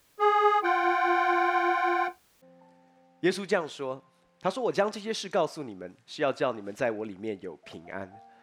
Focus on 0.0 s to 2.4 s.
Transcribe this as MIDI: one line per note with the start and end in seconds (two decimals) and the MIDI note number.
0.20 0.59 68
0.63 2.07 65
0.63 2.07 78
0.63 2.07 79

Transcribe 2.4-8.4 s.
耶稣这样说：“他说，我将这些事告诉你们，是要叫你们在我里面有平安。